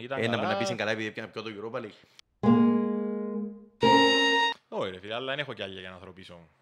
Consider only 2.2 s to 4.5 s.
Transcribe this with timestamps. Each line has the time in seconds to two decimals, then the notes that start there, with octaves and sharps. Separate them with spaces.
2.43 G#3 A#3
3.83 C4 C#4 A#4 A#5